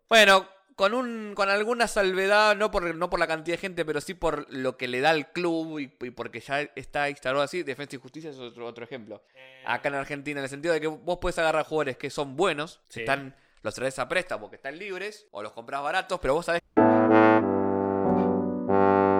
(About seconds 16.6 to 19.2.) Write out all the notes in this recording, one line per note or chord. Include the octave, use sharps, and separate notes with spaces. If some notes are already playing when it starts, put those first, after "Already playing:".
A2 B3 E4 A4
A2
G2
F#3 B3 D4
G2